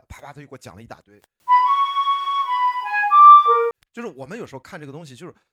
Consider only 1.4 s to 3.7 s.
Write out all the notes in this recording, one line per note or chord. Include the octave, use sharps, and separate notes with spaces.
B5
C#6
B5
G#5
D6
A#4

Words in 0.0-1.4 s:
啪啪，他就给我讲了一大堆。